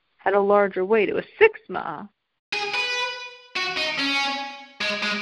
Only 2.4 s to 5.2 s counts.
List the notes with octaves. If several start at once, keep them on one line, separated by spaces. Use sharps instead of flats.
G#4
B4
F#4
D#4
C#4
G#3
G#3